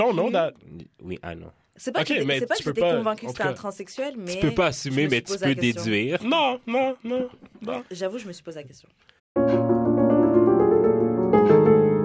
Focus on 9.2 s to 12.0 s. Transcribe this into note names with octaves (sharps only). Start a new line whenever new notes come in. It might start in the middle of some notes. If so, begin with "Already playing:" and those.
A#2 C#4
A#2
A#2
A#2 D4
C#4
A#3
D4
A#2 E4
A#2 F4
G4
F#3
G#4
A#2 A4
A#2 A4
A#2
F#3
G#2 G#4
D#3 A4
G#2 A4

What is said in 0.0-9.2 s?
don't know that. Oui, ah non. C'est pas Ok, que j'étais- mais c'est pas tu que j'étais pas- convaincue que c'était un transsexuel, mais. Tu peux pas assumer, me mais tu peux déduire. Non, non, non, non. J'avoue, je me suis posé la question.